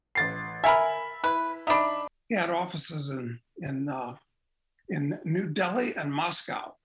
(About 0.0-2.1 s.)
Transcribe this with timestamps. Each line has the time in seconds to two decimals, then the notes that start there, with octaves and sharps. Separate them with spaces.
0.15 A1 A6 C7
0.64 A#4 E5 G#5 B5
1.24 E4 B4
1.67 D4 D#4 E5 B5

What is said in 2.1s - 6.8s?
He had offices in in uh, in New Delhi and Moscow.